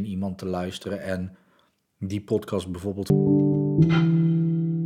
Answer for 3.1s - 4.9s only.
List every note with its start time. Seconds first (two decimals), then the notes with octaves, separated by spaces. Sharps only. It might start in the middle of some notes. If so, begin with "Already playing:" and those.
Already playing: D3 G3
3.26 D4
3.52 D4
3.78 E3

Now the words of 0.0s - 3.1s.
iemand te luisteren en die podcast bijvoorbeeld